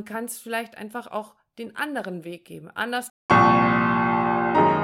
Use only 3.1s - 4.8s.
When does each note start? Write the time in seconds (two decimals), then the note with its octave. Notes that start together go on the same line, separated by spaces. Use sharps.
3.30 C2 A#2 F3 C#6
4.55 F#2 D#3 G#3 D#4 A#5